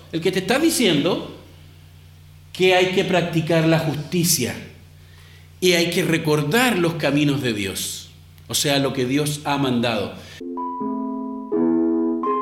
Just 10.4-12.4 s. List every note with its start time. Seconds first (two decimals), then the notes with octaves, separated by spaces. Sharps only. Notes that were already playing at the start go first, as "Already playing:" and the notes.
Already playing: C4 F4 A4
10.57 B5
10.80 A3 C4 G#4
11.52 B3 E4 G#4
12.22 C4 G#4 C6